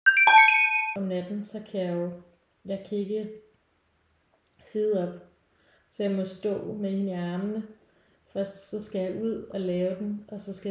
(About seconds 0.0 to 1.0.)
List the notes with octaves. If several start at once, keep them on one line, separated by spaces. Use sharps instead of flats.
G6
D7
A5
C#7
D#7